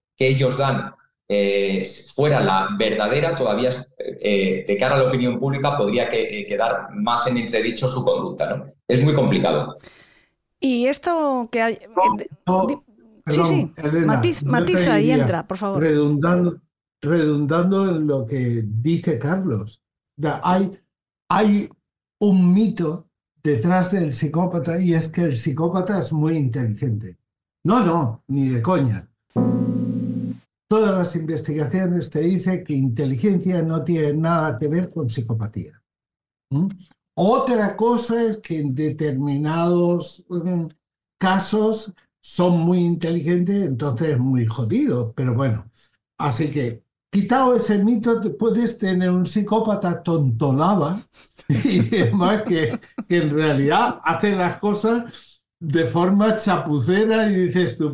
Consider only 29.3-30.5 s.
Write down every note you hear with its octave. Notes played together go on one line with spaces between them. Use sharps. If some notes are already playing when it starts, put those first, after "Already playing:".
A#2 F3 F#3 A3 B3 C4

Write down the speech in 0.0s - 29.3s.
que ellos dan eh, fuera la verdadera, todavía eh, de cara a la opinión pública podría que- eh, quedar más en entredicho su conducta. ¿no? Es muy complicado. Y esto que hay... No, no, di- perdón, sí, sí, Elena, matiz- matiza y entra, por favor. Redundando, redundando en lo que dice Carlos. Hay un mito detrás del psicópata y es que el psicópata es muy inteligente. No, no, ni de coña.